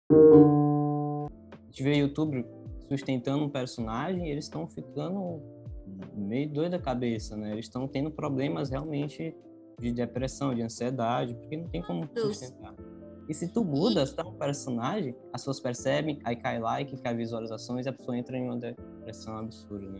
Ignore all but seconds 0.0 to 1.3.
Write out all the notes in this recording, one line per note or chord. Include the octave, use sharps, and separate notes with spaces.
D#3
D3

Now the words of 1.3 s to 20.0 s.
A gente vê youtuber sustentando um personagem e eles estão ficando meio doido da cabeça, né? Eles estão tendo problemas realmente de depressão, de ansiedade, porque não tem como sustentar. E se tu muda, se tá um personagem, as pessoas percebem, aí cai like, cai visualizações a pessoa entra em uma depressão absurda, né?